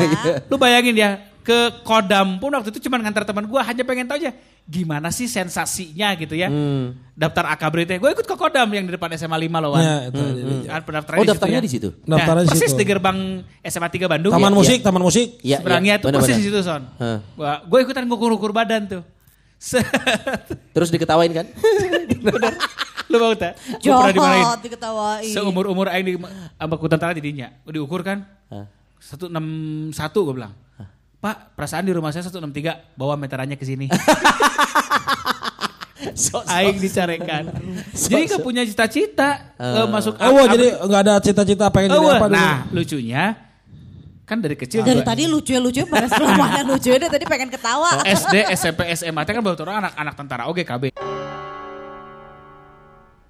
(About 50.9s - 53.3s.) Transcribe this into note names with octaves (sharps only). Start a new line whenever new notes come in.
D2 G4 C#5